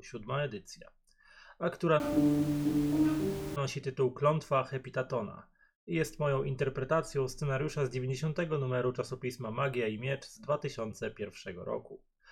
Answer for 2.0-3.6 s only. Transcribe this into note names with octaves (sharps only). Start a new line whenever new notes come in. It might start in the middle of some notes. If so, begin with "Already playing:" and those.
Already playing: D4
D3
D3
D3
D#4
G3